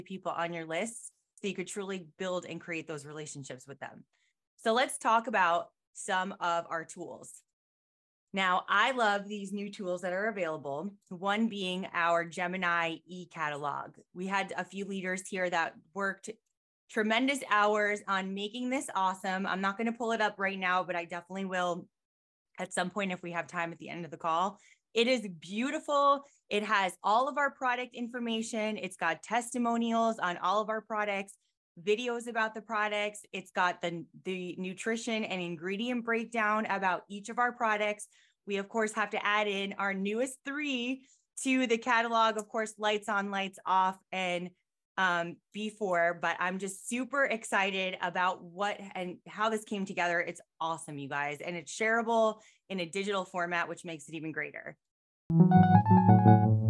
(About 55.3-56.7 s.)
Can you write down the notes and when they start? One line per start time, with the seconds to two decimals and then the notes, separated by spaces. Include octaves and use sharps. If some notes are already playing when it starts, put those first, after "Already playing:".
Already playing: E3
55.40 F#3
55.51 F#5
55.56 G#2
55.63 F#5
55.75 A2 G#5
55.86 A5
55.91 F#3
55.97 G#5
56.09 A2 F#5
56.19 G#5
56.26 A2 F#5
56.43 G#2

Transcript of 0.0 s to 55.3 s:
people on your list so you could truly build and create those relationships with them. So let's talk about some of our tools. Now, I love these new tools that are available, one being our Gemini e catalog. We had a few leaders here that worked tremendous hours on making this awesome. I'm not going to pull it up right now, but I definitely will at some point if we have time at the end of the call. It is beautiful. It has all of our product information. It's got testimonials on all of our products, videos about the products. It's got the, the nutrition and ingredient breakdown about each of our products. We, of course, have to add in our newest three to the catalog, of course, lights on, lights off, and um, before, but I'm just super excited about what and how this came together. It's awesome, you guys, and it's shareable in a digital format, which makes it even greater.